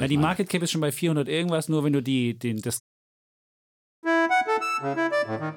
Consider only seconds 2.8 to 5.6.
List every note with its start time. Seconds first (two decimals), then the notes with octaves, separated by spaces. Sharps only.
4.05 E4
4.30 F#5
4.47 A4
4.61 E6
4.81 C#3
4.96 E4
5.12 D5
5.26 A2
5.40 D#3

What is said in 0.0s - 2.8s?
Ja, die Market Cap ist schon bei 400 irgendwas, nur wenn du die, den, das